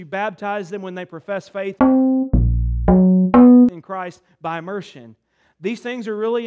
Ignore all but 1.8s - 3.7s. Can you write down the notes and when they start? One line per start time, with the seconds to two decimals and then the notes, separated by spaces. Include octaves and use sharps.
1.81 C4
2.33 A#1
2.88 F#3
3.34 B3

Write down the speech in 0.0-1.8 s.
you baptize them when they profess faith